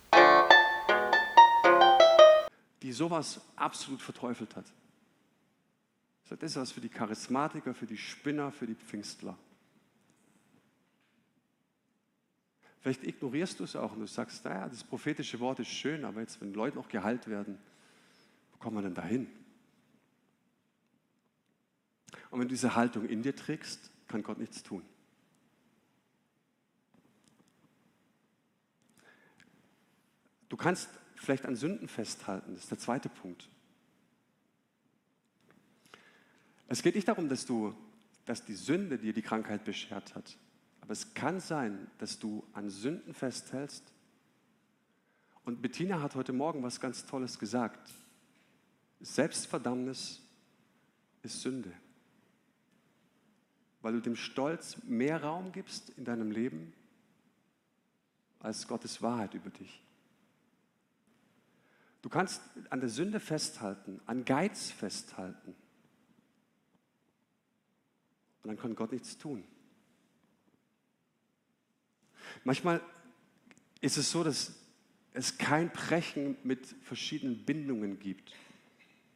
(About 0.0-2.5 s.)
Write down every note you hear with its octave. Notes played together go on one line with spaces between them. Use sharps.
D3 F3 A3 G#5
A5
B2 G#3
A5
A#5
C#3 F3 G#3
G5
E5
D#5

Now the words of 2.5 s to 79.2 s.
die sowas absolut verteufelt hat. Das ist was für die Charismatiker, für die Spinner, für die Pfingstler. Vielleicht ignorierst du es auch und du sagst, naja, das prophetische Wort ist schön, aber jetzt, wenn Leute noch geheilt werden, wo kommen wir denn dahin? Und wenn du diese Haltung in dir trägst, kann Gott nichts tun. Du kannst vielleicht an Sünden festhalten, das ist der zweite Punkt. Es geht nicht darum, dass du, dass die Sünde dir die Krankheit beschert hat, aber es kann sein, dass du an Sünden festhältst. Und Bettina hat heute Morgen was ganz Tolles gesagt. Selbstverdammnis ist Sünde. Weil du dem Stolz mehr Raum gibst in deinem Leben als Gottes Wahrheit über dich. Du kannst an der Sünde festhalten, an Geiz festhalten. Und dann kann Gott nichts tun. Manchmal ist es so, dass es kein Brechen mit verschiedenen Bindungen gibt.